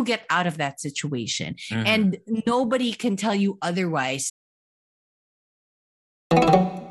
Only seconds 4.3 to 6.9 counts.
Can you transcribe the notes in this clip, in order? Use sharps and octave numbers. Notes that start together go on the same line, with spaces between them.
E3
B3
E4
D#3
F#3